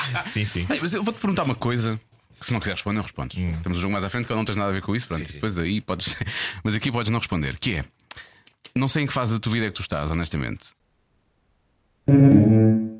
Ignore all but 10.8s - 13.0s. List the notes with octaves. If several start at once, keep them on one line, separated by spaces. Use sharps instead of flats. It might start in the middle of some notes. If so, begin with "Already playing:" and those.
C#3
C#3
G#2
A2